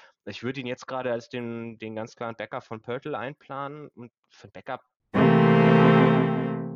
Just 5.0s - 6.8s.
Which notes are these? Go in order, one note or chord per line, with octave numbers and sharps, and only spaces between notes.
C3 E3 A3 A#3 C4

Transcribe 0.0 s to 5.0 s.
Ich würde ihn jetzt gerade als den, den ganz klaren Backup von Pörtl einplanen und für Backup